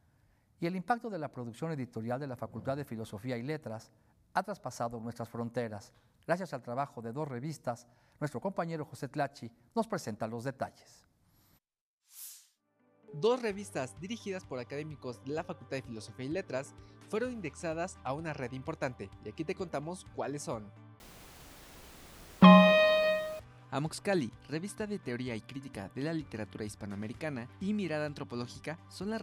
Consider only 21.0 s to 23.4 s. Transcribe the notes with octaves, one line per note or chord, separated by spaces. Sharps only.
F#3 D#5 G#5 C6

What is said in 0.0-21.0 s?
Y el impacto de la producción editorial de la Facultad de Filosofía y Letras ha traspasado nuestras fronteras Gracias al trabajo de dos revistas, nuestro compañero José Tlachi nos presenta los detalles. Dos revistas dirigidas por académicos de la Facultad de Filosofía y Letras fueron indexadas a una red importante y aquí te contamos cuáles son.